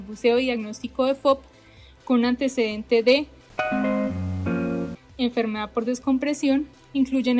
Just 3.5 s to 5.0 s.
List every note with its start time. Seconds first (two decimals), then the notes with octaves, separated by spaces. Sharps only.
3.59 D#5 F#5
3.71 G#3 C4
3.84 C5 D#5
4.09 F#2
4.46 F3 A#3 C#4